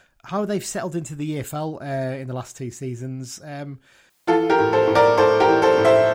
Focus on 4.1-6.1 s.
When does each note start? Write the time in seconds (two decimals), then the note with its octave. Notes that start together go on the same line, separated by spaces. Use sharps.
4.27 E3 F4 A4
4.50 G4 A#4
4.58 A2
4.73 A4 C5
4.87 A2
4.95 A#4 D5
5.17 A2 A4 C5
5.40 G4 A#4
5.47 E3
5.62 A4 C5
5.77 A2
5.85 C5 E5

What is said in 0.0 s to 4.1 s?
how they've settled into the EFL uh, in the last two seasons. Um,